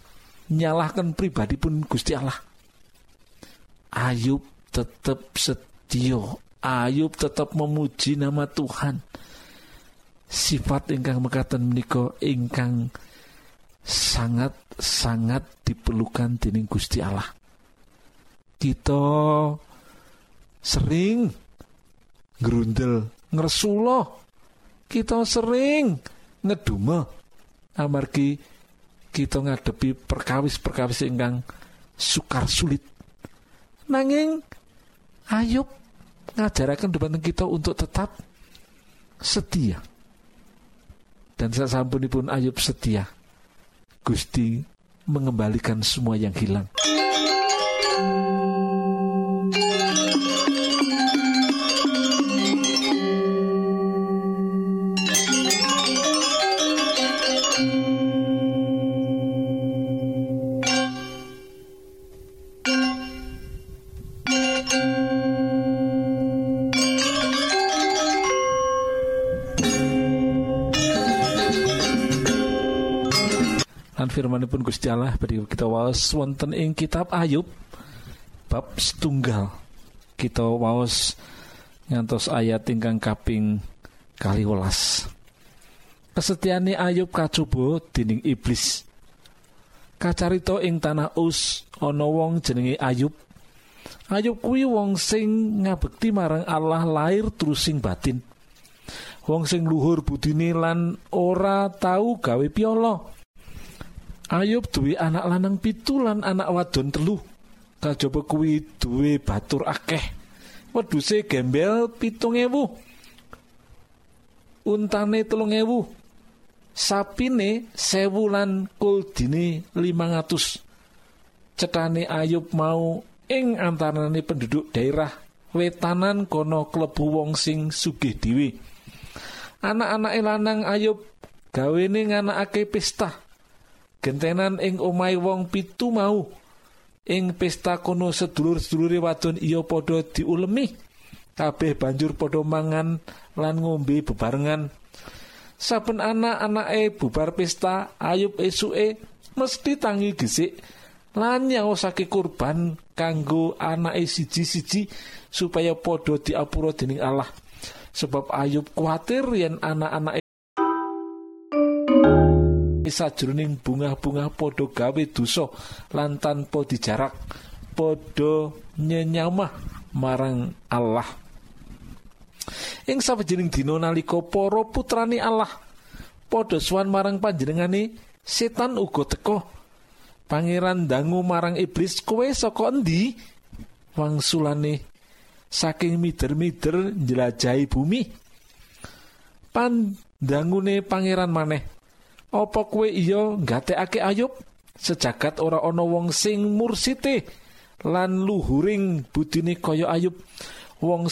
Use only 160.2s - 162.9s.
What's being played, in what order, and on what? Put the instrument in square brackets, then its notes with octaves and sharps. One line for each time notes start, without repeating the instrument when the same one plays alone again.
[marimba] E4 G4 G5 B5 D#6
D4 D5
B3 C4 D#4 C#5
D#2 D#3 F4 G#4 G#5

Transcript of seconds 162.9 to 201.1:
sajroning bunga-bunga podo gawe dosa lan tanpa dijarak podo nyenyamah marang Allah. Ing sawijining dina nalika para putrani Allah padha suwan marang panjenengane setan uga teka pangeran dangu marang iblis kowe saka endi? Wangsulane saking mider-mider njelajahi bumi. Pan dangune pangeran maneh. Apa kue iya gatekake ayub? Sejagat ora ana wong sing mursite lan luhuring budine kaya ayub. Wong